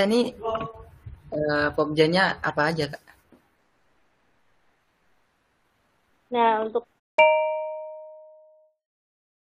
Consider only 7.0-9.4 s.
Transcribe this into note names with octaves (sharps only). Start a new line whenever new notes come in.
D#5 A#5 D7 F7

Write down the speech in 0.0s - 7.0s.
ini uh, pokjanya apa aja kak? Nah untuk